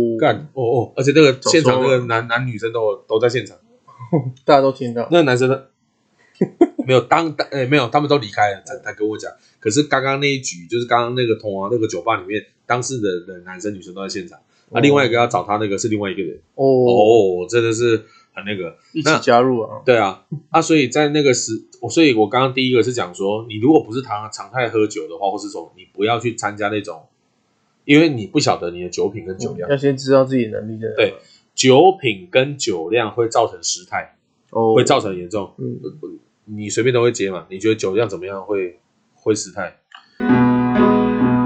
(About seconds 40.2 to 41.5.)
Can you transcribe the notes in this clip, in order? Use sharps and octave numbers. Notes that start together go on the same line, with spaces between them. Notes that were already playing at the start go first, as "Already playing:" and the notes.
Already playing: G#3 B3 F#4
B2
G#3 B3 F#4
B2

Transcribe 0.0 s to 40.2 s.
干哦哦，而且那个现场那个男男女生都都在现场，大家都听到。那个男生呢？没有当当诶没有，他们都离开了才才跟我讲。可是刚刚那一局，就是刚刚那个通话那个酒吧里面，当事的的男生女生都在现场。那、啊、另外一个要找他那个是另外一个人。哦。哦，真的是很那个。一起加入啊，对啊，啊，所以在那个时，我所以我刚刚第一个是讲说，你如果不是常常态喝酒的话，或是说你不要去参加那种，因为你不晓得你的酒品跟酒量，要先知道自己能力的。对，酒品跟酒量会造成失态，哦，会造成严重。嗯，你随便都会接嘛？你觉得酒量怎么样会会失态？